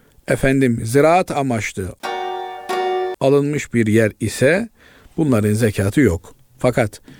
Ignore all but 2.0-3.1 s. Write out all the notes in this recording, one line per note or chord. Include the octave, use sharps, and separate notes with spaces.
F#4 A#4 D5 G5
F#4 A#4 D5